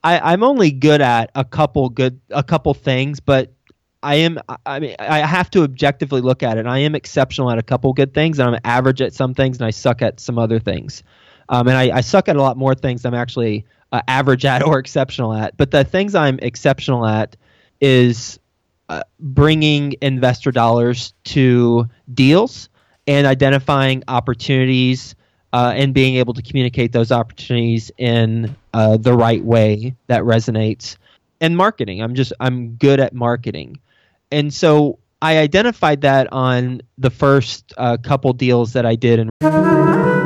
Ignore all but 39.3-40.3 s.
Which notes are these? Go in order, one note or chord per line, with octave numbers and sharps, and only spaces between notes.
D#3 D#4
D#4
F#3
E4
D3 D#4
G3 E4
A#4
C#3 B4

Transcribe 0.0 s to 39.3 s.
am only good at a couple good a couple things, but I am I mean I have to objectively look at it. I am exceptional at a couple good things, and I'm average at some things, and I suck at some other things. Um, and I, I, suck at a lot more things I'm actually uh, average at or exceptional at. But the things I'm exceptional at is uh, bringing investor dollars to deals and identifying opportunities uh, and being able to communicate those opportunities in uh, the right way that resonates. And marketing i'm just i'm good at marketing. And so i identified that on the first uh, couple deals that i did in